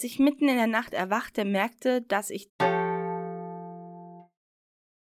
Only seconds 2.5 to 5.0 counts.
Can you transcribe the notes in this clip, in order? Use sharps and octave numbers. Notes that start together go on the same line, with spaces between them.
F3 G4 A4 C#5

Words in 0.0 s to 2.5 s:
ich mitten in der Nacht erwachte, merkte, dass ich